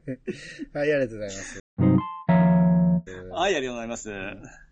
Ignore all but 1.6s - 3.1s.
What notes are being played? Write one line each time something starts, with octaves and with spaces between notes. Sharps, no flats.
G2 C3 F#3 D#4 C5
A5 C6
D#2 F3 C#5 E5 A#5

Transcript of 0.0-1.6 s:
はい、ありがとうございます。